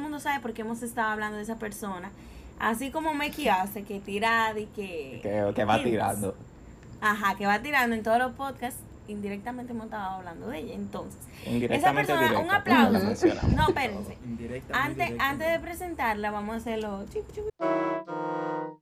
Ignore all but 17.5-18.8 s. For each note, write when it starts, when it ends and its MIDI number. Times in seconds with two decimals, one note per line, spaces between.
17.60 17.96 51
17.60 17.96 54
17.60 17.96 64
18.08 18.70 51
18.08 18.70 53
18.08 18.70 71
18.08 18.70 82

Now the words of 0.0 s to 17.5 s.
mundo sabe porque hemos estado hablando de esa persona, así como Meki hace, que tira y que... Que, que va tirando. Ajá, que va tirando en todos los podcasts, indirectamente hemos estado hablando de ella. Entonces, esa persona, un directa, aplauso. No, espérense. Indirectamente, Antes, antes de presentarla, vamos a hacerlo.